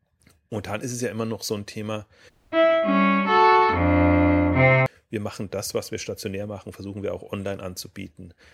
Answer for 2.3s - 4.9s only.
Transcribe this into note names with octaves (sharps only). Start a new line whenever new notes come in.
E4
G3 C#4
F#4 A4
F2 D4
C3 C4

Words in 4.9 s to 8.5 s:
wir machen das, was wir stationär machen, versuchen wir auch online anzubieten.